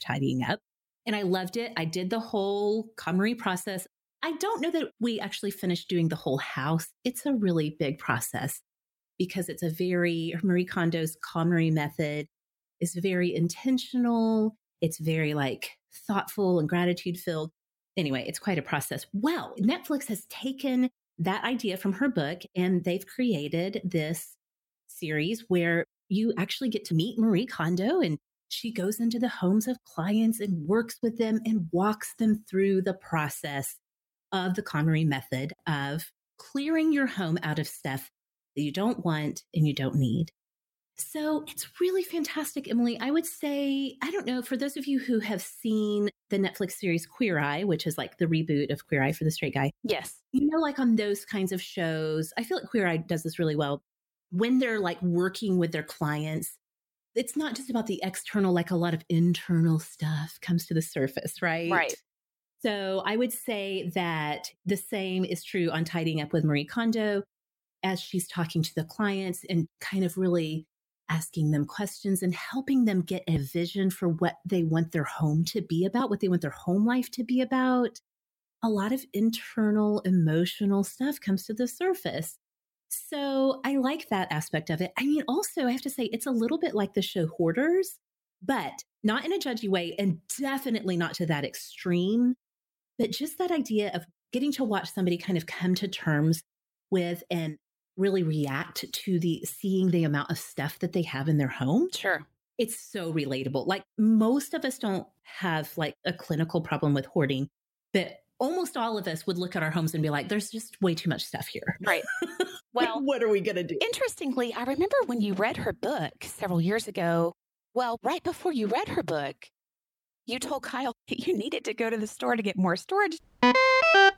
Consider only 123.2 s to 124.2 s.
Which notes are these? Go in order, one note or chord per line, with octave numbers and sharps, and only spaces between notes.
B3
C5
E5
G4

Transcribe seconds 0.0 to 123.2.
Tidying Up. And I loved it. I did the whole KonMari process. I don't know that we actually finished doing the whole house. It's a really big process because it's a very, Marie Kondo's KonMari method is very intentional. It's very like thoughtful and gratitude filled. Anyway, it's quite a process. Well, Netflix has taken that idea from her book and they've created this series where you actually get to meet Marie Kondo and she goes into the homes of clients and works with them and walks them through the process of the KonMari method of clearing your home out of stuff that you don't want and you don't need. So it's really fantastic, Emily. I would say, I don't know, for those of you who have seen the Netflix series Queer Eye, which is like the reboot of Queer Eye for the straight guy. Yes. You know, like on those kinds of shows, I feel like Queer Eye does this really well. When they're like working with their clients, it's not just about the external, like a lot of internal stuff comes to the surface, right? Right. So I would say that the same is true on tidying up with Marie Kondo as she's talking to the clients and kind of really asking them questions and helping them get a vision for what they want their home to be about, what they want their home life to be about. A lot of internal emotional stuff comes to the surface. So I like that aspect of it. I mean, also, I have to say, it's a little bit like the show Hoarders, but not in a judgy way and definitely not to that extreme. But just that idea of getting to watch somebody kind of come to terms with and really react to the seeing the amount of stuff that they have in their home. Sure. It's so relatable. Like most of us don't have like a clinical problem with hoarding, but almost all of us would look at our homes and be like, there's just way too much stuff here. Right. Well, like, what are we going to do? Interestingly, I remember when you read her book several years ago. Well, right before you read her book, you told Kyle you needed to go to the store to get more storage